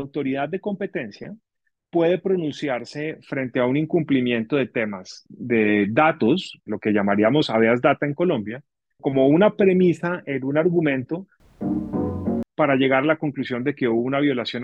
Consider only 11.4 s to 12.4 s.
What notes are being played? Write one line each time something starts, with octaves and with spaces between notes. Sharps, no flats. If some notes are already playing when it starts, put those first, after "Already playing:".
D#2 D3 G3 A#3
F#2 D3 F3 G#3 B3
F#3 A#3 C#4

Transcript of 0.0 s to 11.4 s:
autoridad de competencia puede pronunciarse frente a un incumplimiento de temas de datos, lo que llamaríamos habeas data en Colombia, como una premisa en un argumento